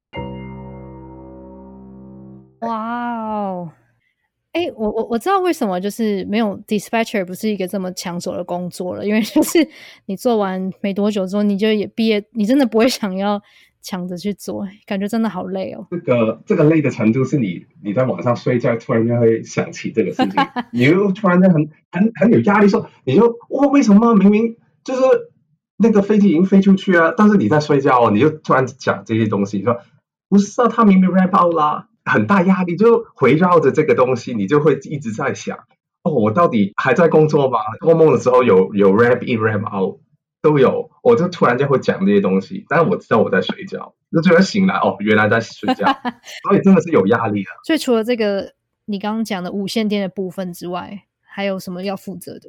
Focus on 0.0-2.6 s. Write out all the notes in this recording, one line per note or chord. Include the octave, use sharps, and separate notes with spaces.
C2 B4 C#5 A#5 C7 F7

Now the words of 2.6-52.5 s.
哇哦！哎，我我我知道为什么就是没有 dispatcher 不是一个这么抢手的工作了，因为就是 你做完没多久之后，你就也毕业，你真的不会想要抢着去做，感觉真的好累哦。这个这个累的程度是你你在晚上睡觉突然间会想起这个事情，你又突然间很很很有压力，说你就哇为什么明明就是那个飞机已经飞出去啊，但是你在睡觉哦，你就突然讲这些东西，说 不是啊，他明明 wrap out 啦，很大压力就围绕着这个东西，你就会一直在想，哦，我到底还在工作吗？做梦的时候有有 wrap in wrap out 都有，我就突然间会讲这些东西，但是我知道我在睡觉，那突然醒来，哦，原来在睡觉，所以真的是有压力的。所以除了这个你刚刚讲的无线电的部分之外，还有什么要负责的？